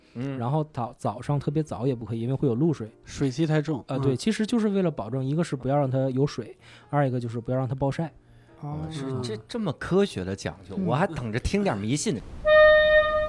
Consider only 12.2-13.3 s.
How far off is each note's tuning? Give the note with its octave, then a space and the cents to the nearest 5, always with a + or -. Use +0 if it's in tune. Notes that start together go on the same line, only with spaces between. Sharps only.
D#5 -25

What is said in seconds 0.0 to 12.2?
嗯然后早早上特别早也不可以，因为会有露水。水汽太重。呃，嗯对，，其实就是为了保证，一个是不要让它有水，二一个就是不要让它暴晒。哦。是嗯。这这么科学的讲究，嗯。我还等着听点迷信呢。